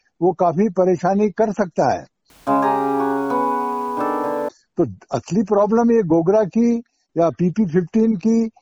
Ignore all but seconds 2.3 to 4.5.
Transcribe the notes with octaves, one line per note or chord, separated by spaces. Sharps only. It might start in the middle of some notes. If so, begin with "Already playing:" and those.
C#3 G#3
G4 G#4 A#5
F#4
B3
D#3 D4 A4
D3